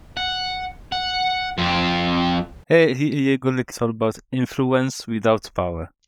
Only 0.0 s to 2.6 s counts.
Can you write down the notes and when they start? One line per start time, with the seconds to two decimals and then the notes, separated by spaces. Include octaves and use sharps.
0.17 F#5
0.92 F#5
1.58 F2 C4